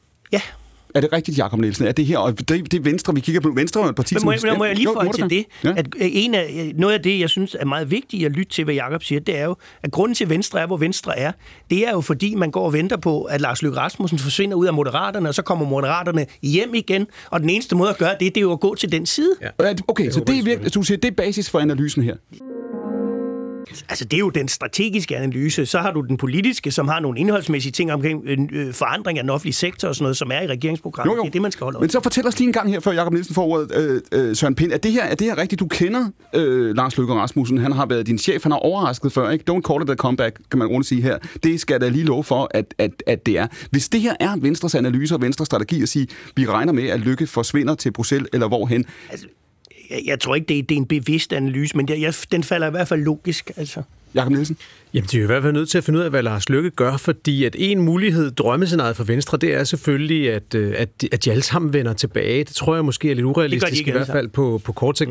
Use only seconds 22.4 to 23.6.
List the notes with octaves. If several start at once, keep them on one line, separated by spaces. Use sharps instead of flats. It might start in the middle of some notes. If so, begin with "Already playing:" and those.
Already playing: C4
A#3
A#3
G#3
C4
A#3
C4